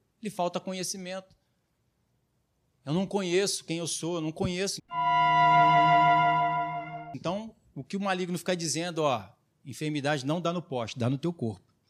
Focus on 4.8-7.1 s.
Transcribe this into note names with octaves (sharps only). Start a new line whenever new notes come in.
D#3 F5 B5